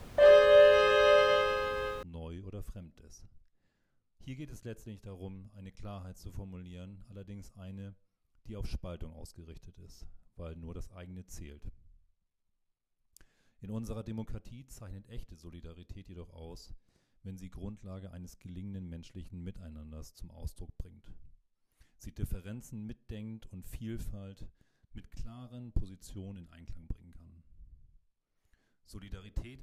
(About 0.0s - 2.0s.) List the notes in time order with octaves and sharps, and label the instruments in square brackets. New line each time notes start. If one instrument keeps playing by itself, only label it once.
[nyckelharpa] G#4 C5 [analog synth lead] D5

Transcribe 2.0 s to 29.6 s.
neu oder fremd ist. Hier geht es letztlich darum, eine Klarheit zu formulieren, allerdings eine, die auf Spaltung ausgerichtet ist, weil nur das eigene zählt. In unserer Demokratie zeichnet echte Solidarität jedoch aus, wenn sie Grundlage eines gelingenden menschlichen Miteinanders zum Ausdruck bringt sie Differenzen mitdenkt und Vielfalt mit klaren Positionen in Einklang bringen kann. Solidarität